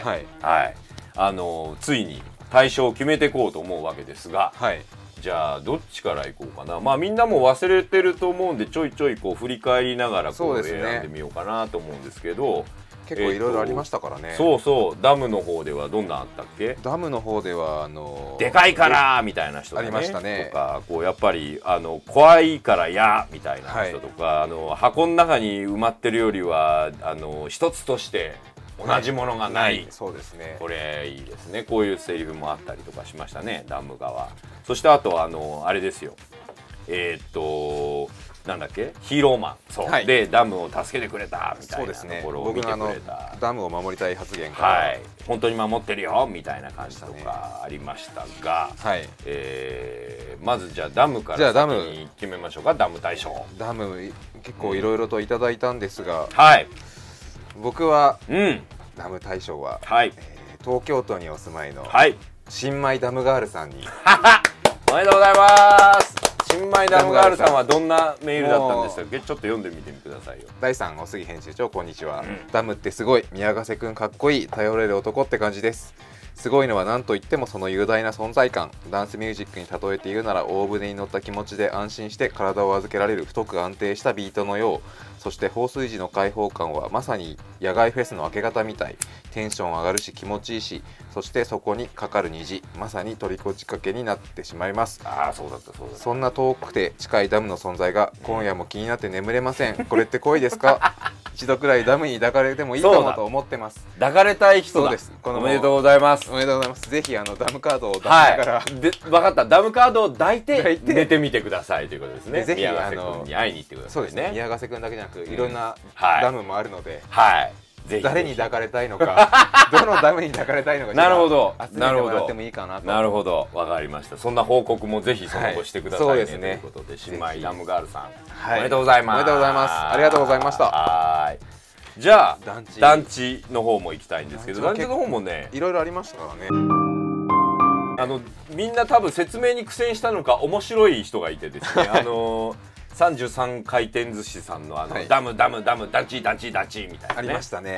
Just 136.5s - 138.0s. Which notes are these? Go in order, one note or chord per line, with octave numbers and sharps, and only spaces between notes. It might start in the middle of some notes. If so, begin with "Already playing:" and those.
Already playing: G#2 D#3 G3 D#6
D6
C6
D6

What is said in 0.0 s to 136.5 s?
はい。はい。あのついに対象を決めていこうと思うわけですが。はい。じゃあどっちからいこうかな。まあみんなも忘れてると思うんでちょいちょいこう振り返りながらこう選んでみようかなと思うんですけど結構いろいろありましたからね、そうそうダムの方ではどんなあったっけ？ダムの方ではあのでかいからみたいな人が、ね、ありましたね。とかこうやっぱりあの怖いからやみたいな人とか、あの箱の中に埋まってるよりはあの一つとして同じものがない、はい。そうですね。これいいですね。こういうセリフもあったりとかしましたねダム側。そしてあとあのあれですよ。えーっとなんだっけ？ヒーローマン。そう、はい。でダムを助けてくれた。みたいうなとそですね。ころを見てくれた。ダムを守りたい発言から。はい。本当に守ってるよ。みたいな感じとかありましたが、はい。えーまずじゃあダムからじゃあダム。先に決めましょうか。ダム大賞ダム結構いろいろといただいたんですが、はい。僕はうん。ダム大賞は、はい。えー東京都にお住まいのはい。新米ダムガールさんに。おめでとうございます新米ダムガールさんはどんなメールだったんでしたっけ？ちょっと読んでみてくださいよ。第3お杉編集長こんにちは、うん。ダムってすごい宮ヶ瀬くんかっこいい頼れる男って感じです。すごいのは何といってもその雄大な存在感。ダンスミュージックに例えて言うなら大船に乗った気持ちで安心して体を預けられる太く安定したビートのよう。そして放水時の開放感はまさに野外フェスの明け方みたいテンション上がるし気持ちいいしそしてそこにかかる虹まさに虜仕掛けになってしまいます。ああそうだったそうだった。そんな遠くて近いダムの存在が今夜も気になって眠れません。これって恋ですか？一度くらいダムに抱かれてもいいかもと思ってます。抱かれたい人だ。そうです。このおめでとうございます。おめでとうございます。ぜひあのダムカードを出しはながら、い。で分かった。ダムカードを抱いて寝てみてくださいということですね。でぜひ宮ヶ瀬君に会いに行ってくださいうそですね。宮ヶ瀬くんだけじゃなく、いろんなはい。ダムもあるので、はいぜひ誰に抱かれたいのか、どのダムに抱かれたいのか、なるほど。集めてもらってもいいかなと。なるほど。分かりました。そんな報告もぜひその後してくださいね、はいそうですね。ということで新米ダムガールさん、はい。おめでとうございます。おめでとうございます。ありがとうございました。はい。じゃあ団地。団地の方も行きたいんですけど団地の方もねいろいろありましたからね。